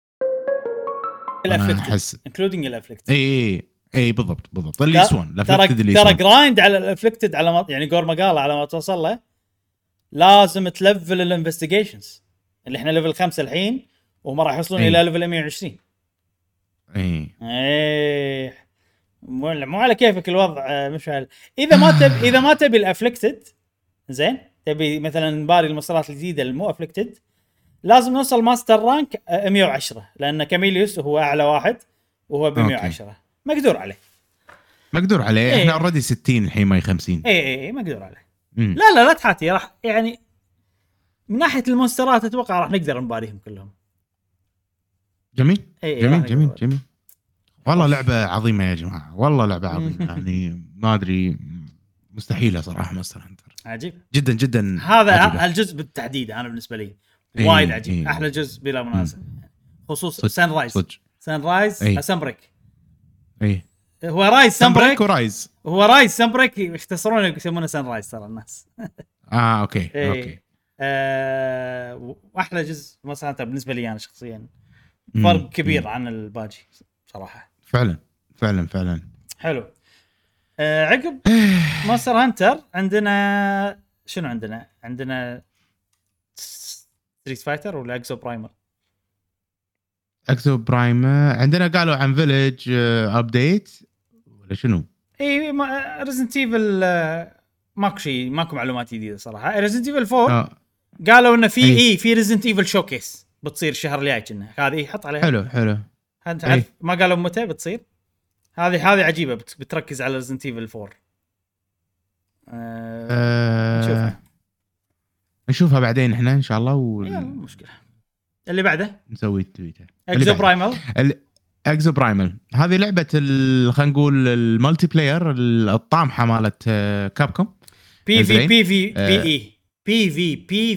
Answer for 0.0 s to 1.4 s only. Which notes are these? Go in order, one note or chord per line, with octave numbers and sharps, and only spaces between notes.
C5
C#5
A#4
C#6
E6
C6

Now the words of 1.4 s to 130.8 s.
أنا ال afflicted. أحس. including ال afflicted. اي اي اي بالضبط بالضبط. اللي يسوون ترى ال afflicted اللي ترى grind على ال afflicted على ما يعني Gore Magala على ما توصل له لازم ت level ال investigations اللي إحنا level خمسة الحين وهم راح يوصلون. إلى level 120 اي مو مو على كيفك الوضع آه، مشعل. إذا ما تبي إذا ما تبي ال afflicted زين؟ تبي مثلا نباري ال monster ات الجديدة المو afflicted لازم نوصل master rank آه، 110 لأن Chameleos هو أعلى واحد وهو ب 110 مقدور عليه. مقدور عليه. إيه. إحنا already 60 الحين ماي 50 اي اي اي مقدور عليه. مم. لا لا لا تحاتي راح يعني من ناحية ال monster ات أتوقع راح نقدر نباريهم كلهم. جميل. اي إي، جميل جميل. جميل. والله لعبة عظيمة يا جماعة. والله لعبة عظيمة. يعني ما أدري مستحيلة صراحة Monster Hunter. عجيب. جدا جدا هذا عجيبة. هالجزء بالتحديد أنا بالنسبة لي إيه، وايد عجيب. إيه. أحلى جزء بلا منازع. خصوصا Sunrise صدق. Sunrise إيه. Sunbreak اي هو Rise Sun Sunbreak break و Rise هو Rise Sunbreak يختصرونه يسمونه Sunrise ترى الناس. آه okay إيه. okay. آه، واحلى جزء مثلا بالنسبة لي أنا شخصيا. فرق كبير مم. عن الباجي صراحة. فعلا فعلا فعلا. حلو. آه عقب Monster Hunter عندنا شنو عندنا؟ عندنا Street Fighter ولا Exoprimal؟ Exoprimal عندنا قالوا عن Village update ولا شنو؟ اي Resident Evil ماكو شيء ماكو معلومات جديدة صراحة Resident Evil 4 آه قالوا إنه في. اي في Resident Evil showcase بتصير الشهر الجاي كنا هذه حط عليها حلو حلو انت. عارف ما قالوا متى بتصير هذه هذه عجيبة بت- بتركز على Resident Evil 4 آه آه، نشوفها. نشوفها بعدين إحنا إن شاء الله يلا مو مشكلة. اللي بعده؟ ونسوي التويتر Exoprimal Exoprimal هذه لعبة ال- خلينا نقول ال multiplayer الطامحة مالت Capcom P V. P V. P E P V P